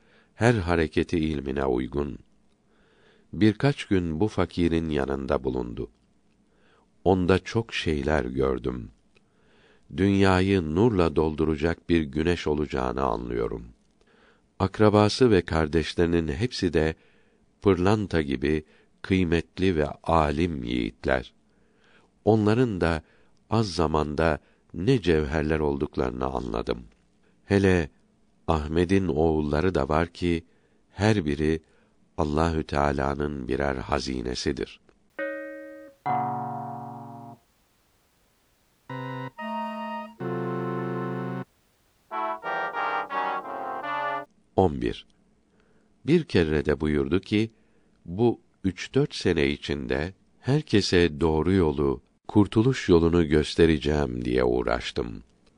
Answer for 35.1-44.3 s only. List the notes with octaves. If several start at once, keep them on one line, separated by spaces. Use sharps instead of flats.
D#4 C#5
A#2 C#3 F#5
C3 B4 A#5
A3 D#5 A#5
C3 F#3 F4 A4
A3 E4 F#4
E2 E3 F3 G3 G4 A#4
C2 G2 D#3 G4 G#4 A#4
D#3 F#3 G3 C#4
F#2 A2 C#3 C4
C#3 D4